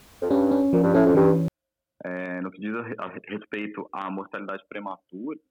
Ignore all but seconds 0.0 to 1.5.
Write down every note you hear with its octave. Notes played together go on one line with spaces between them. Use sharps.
F2
G2 C#4
C#4
A#2 F3
G2
A2 C#4
F2
G2 E3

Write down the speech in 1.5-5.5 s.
É, no que diz a, respeito à mortalidade prematura